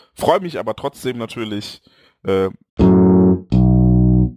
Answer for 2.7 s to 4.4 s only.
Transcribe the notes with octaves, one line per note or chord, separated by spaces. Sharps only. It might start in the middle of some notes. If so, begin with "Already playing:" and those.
F#2 A2
B1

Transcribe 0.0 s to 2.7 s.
Freue mich aber trotzdem natürlich, äh,